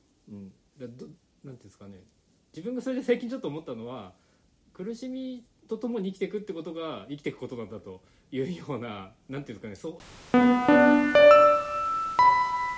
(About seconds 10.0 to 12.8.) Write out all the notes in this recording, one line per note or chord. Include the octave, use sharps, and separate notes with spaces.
B3
D4
D5
E6
B5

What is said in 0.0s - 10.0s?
うん、だどなんていうんですかね。自分がそれで最近ちょっと思ったのは苦しみとともに生きていくってことが生きていくことなんだというようななんていうんですかね。